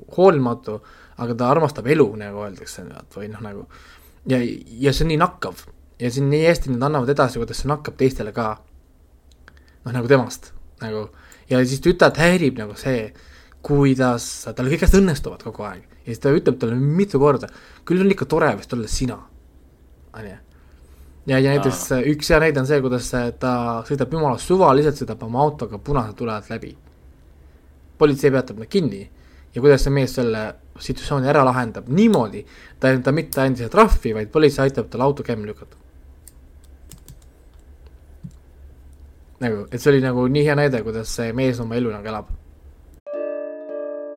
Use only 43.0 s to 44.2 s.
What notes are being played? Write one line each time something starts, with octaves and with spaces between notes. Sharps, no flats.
D5
D4 F4 A4 D#5
D#5
D4 F4 A4 D5